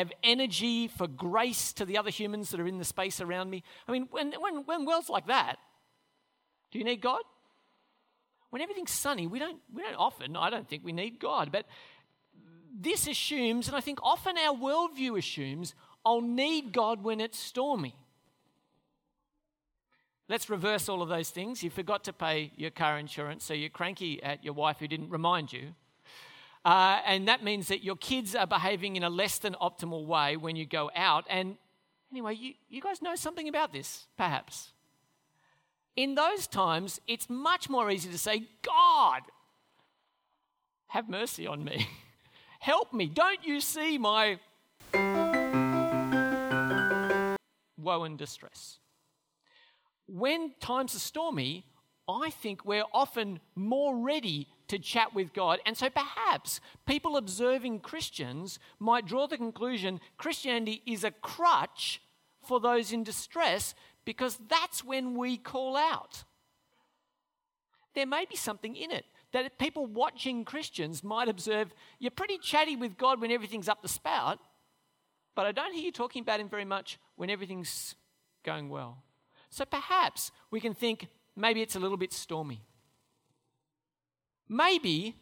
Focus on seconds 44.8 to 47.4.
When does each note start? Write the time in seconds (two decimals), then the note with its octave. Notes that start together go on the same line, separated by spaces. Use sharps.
44.94 G3 C7
45.14 E4
45.33 C4 B6
45.53 C3
45.72 E4
45.92 C3
46.12 C4 G6
46.31 C4
46.50 C3 F#6
46.70 G3 G6
46.78 F#6
46.90 G3
47.03 G6
47.10 G3